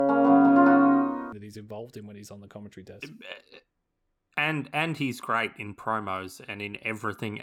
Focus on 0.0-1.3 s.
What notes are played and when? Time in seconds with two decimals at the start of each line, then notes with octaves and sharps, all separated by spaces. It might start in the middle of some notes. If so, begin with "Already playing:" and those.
Already playing: C#3
0.09 A#3 C#4
0.24 C#3 F#3 B3
0.45 B3 D#4
0.56 F4
0.66 D#4 F#4